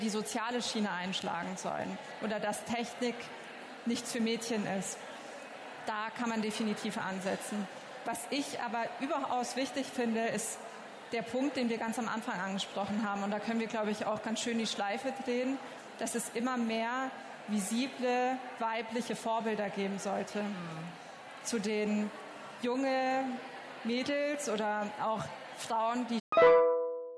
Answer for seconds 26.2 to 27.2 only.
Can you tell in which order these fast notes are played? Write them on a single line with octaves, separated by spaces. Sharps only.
D#6 E5 B4 D6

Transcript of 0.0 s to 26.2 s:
die soziale Schiene einschlagen sollen oder dass Technik nichts für Mädchen ist. Da kann man definitiv ansetzen Was ich aber überaus wichtig finde, ist der Punkt, den wir ganz am Anfang angesprochen haben. Und da können wir, glaube ich, auch ganz schön die Schleife drehen, dass es immer mehr visible weibliche Vorbilder geben sollte. Zu den junge Mädels oder auch Frauen, die